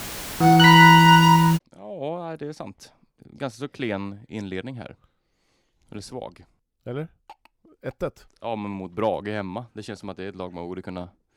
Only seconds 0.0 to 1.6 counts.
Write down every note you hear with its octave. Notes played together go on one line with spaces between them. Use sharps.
E3 F#5
A#5 B5 F#6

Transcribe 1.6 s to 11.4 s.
Ja, det är sant. Ganska så klen inledning här. Eller svag. Eller? 1-1? Ja, men mot Brage hemma. Det känns som att det är ett lag man borde kunna...